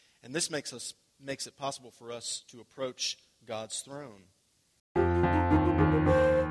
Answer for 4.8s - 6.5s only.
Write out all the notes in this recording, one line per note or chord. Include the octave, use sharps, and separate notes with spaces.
F2 F3 G4
F4
F2 F3
D#4
D#2 D#3 D#4
F4
D#2 D#3 G#4
A#4
D#2 D#3 C5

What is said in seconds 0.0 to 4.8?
And this makes, us, makes it possible for us to approach God's throne.